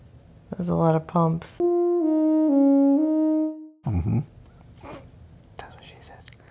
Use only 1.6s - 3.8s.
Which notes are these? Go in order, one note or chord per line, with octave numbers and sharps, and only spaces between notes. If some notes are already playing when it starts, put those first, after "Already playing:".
Already playing: F4
D#4
C#4
D#4